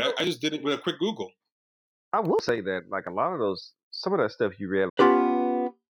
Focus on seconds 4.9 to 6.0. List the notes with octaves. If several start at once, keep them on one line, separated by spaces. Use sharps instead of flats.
B3 C#4 F4 G4 B4